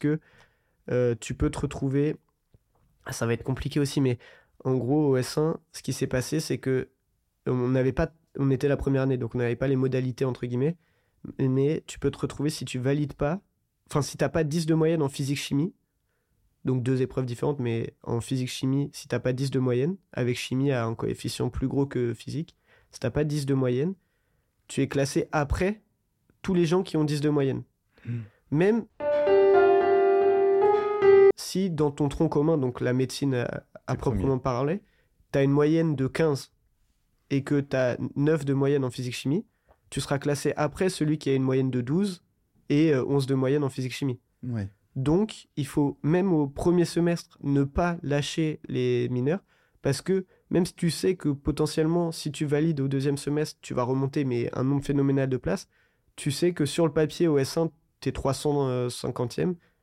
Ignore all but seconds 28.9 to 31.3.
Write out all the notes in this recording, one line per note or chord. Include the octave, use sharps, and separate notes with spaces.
D4
G4
F4
G4
G4
G#4
G4